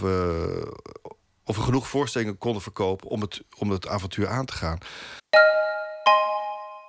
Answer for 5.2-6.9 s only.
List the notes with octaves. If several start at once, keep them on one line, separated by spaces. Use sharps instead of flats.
D#5 G#5 F6
D#5 G#5 C6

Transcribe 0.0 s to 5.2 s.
we, of we genoeg voorstellingen konden verkopen... om het, om het avontuur aan te gaan.